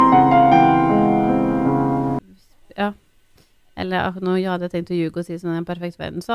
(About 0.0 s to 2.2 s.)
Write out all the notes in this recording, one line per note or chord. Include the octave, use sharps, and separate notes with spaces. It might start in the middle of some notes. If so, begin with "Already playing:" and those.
Already playing: E3 G#3 C4 A#5 C6
C#3 F#5
F5
E3 G5
G#3
C4
C#3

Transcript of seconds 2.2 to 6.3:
Ja, eller nå hadde jeg tenkt å ljuge og si sånn i en perfekt verden, så